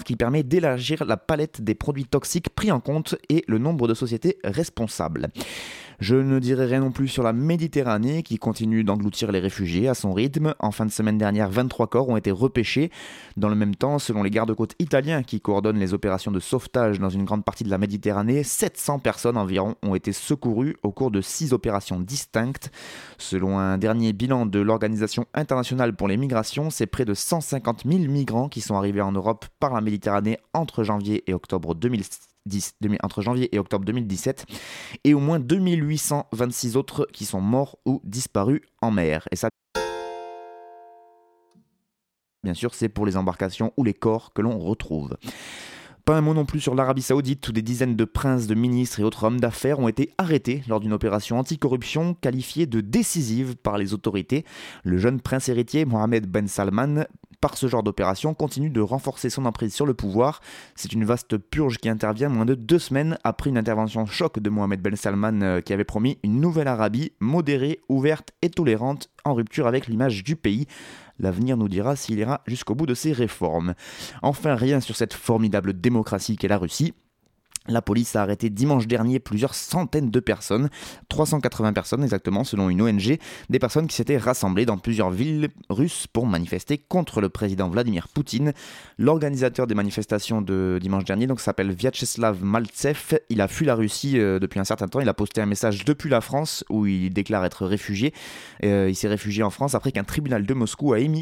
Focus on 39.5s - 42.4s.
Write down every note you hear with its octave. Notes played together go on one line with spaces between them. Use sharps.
F4 A4 C5 F5 G#5 A#5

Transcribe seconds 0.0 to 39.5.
qui permet d'élargir la palette des produits toxiques pris en compte et le nombre de sociétés responsables. Je ne dirai rien non plus sur la Méditerranée qui continue d'engloutir les réfugiés à son rythme. En fin de semaine dernière, 23 corps ont été repêchés. Dans le même temps, selon les gardes-côtes italiens qui coordonnent les opérations de sauvetage dans une grande partie de la Méditerranée, 700 personnes environ ont été secourues au cours de 6 opérations distinctes. Selon un dernier bilan de l'Organisation internationale pour les migrations, c'est près de 150 000 migrants qui sont arrivés en Europe par la Méditerranée entre janvier et octobre 2010 entre janvier et octobre 2017, et au moins 2826 autres qui sont morts ou disparus en mer. Et ça,